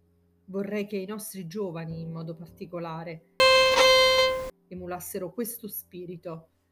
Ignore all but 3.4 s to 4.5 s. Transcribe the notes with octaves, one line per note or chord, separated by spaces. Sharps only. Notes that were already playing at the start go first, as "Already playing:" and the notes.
Already playing: C5
C5